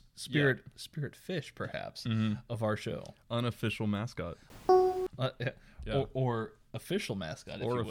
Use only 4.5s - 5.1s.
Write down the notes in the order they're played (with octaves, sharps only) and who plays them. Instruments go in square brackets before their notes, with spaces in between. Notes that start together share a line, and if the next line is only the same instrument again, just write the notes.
[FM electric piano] F#4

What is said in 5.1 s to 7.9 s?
uh, Yeah. or, or official mascot, if Or you will.